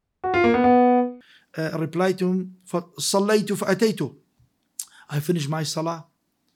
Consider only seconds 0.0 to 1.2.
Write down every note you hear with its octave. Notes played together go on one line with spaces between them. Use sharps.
F#4
F4
A#3
B3
B3